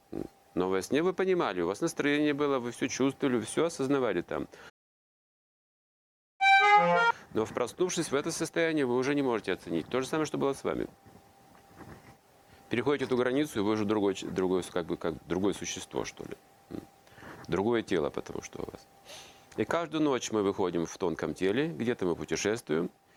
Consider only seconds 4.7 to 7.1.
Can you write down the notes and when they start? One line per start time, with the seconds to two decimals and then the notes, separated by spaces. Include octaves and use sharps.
6.42 G5
6.62 G#4
6.77 F3
6.95 A#4